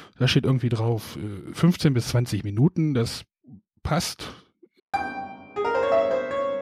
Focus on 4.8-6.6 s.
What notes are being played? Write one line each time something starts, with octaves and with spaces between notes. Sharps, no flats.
G5
G#4
A#4
C5
C#5
E5
C5
C#5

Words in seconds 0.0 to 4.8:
Da steht irgendwie drauf äh, 15 bis 20 Minuten, das passt.